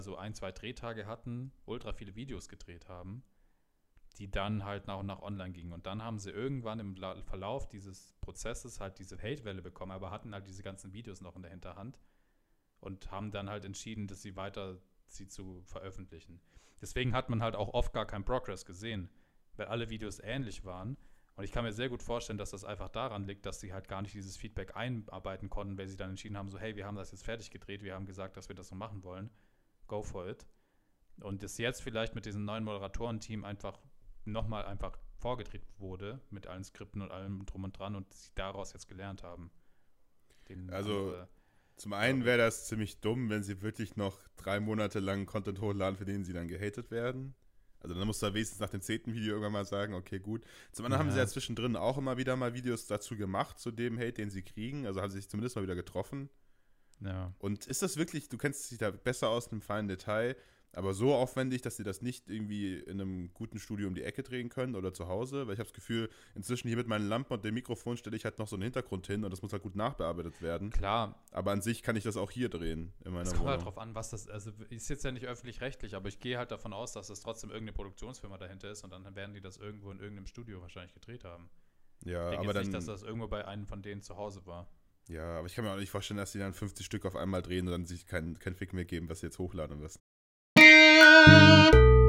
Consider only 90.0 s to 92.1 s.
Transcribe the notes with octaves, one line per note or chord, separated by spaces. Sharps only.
D#4 C7 D7
F#6 G6
G2 D3
B1 A4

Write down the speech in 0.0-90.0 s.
so ein, zwei Drehtage hatten, ultra viele Videos gedreht haben, die dann halt nach und nach online gingen. Und dann haben sie irgendwann im Verlauf dieses Prozesses halt diese Hate-Welle bekommen, aber hatten halt diese ganzen Videos noch in der Hinterhand und haben dann halt entschieden, dass sie weiter sie zu veröffentlichen. Deswegen hat man halt auch oft gar keinen Progress gesehen, weil alle Videos ähnlich waren. Und ich kann mir sehr gut vorstellen, dass das einfach daran liegt, dass sie halt gar nicht dieses Feedback einarbeiten konnten, weil sie dann entschieden haben, so hey, wir haben das jetzt fertig gedreht, wir haben gesagt, dass wir das so machen wollen. Go for it. Und das jetzt vielleicht mit diesem neuen Moderatorenteam einfach nochmal einfach vorgedreht wurde, mit allen Skripten und allem drum und dran und sie daraus jetzt gelernt haben. Den also andere, zum einen wäre das ziemlich dumm, wenn sie wirklich noch drei Monate lang Content hochladen, für den sie dann gehatet werden. Also dann musst du wenigstens nach dem zehnten Video irgendwann mal sagen, okay, gut. Zum anderen ja. haben sie ja zwischendrin auch immer wieder mal Videos dazu gemacht, zu dem Hate, den sie kriegen. Also haben sie sich zumindest mal wieder getroffen. Ja. Und ist das wirklich, du kennst dich da besser aus im feinen Detail, aber so aufwendig, dass sie das nicht irgendwie in einem guten Studio um die Ecke drehen können oder zu Hause, weil ich habe das Gefühl, inzwischen hier mit meinen Lampen und dem Mikrofon stelle ich halt noch so einen Hintergrund hin und das muss halt gut nachbearbeitet werden. Klar. Aber an sich kann ich das auch hier drehen in meiner Es kommt halt drauf an, was das, also ist jetzt ja nicht öffentlich-rechtlich, aber ich gehe halt davon aus, dass das trotzdem irgendeine Produktionsfirma dahinter ist und dann werden die das irgendwo in irgendeinem Studio wahrscheinlich gedreht haben. Ja, ich aber dann. nicht, dass das irgendwo bei einem von denen zu Hause war. Ja, aber ich kann mir auch nicht vorstellen, dass die dann 50 Stück auf einmal drehen und dann sich keinen kein Fick mehr geben, was sie jetzt hochladen und was